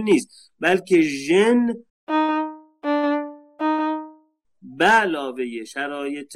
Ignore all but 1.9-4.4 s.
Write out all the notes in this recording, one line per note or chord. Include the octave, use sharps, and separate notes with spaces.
D#4
D4
D#4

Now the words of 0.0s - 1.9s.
نیست بلکه ژن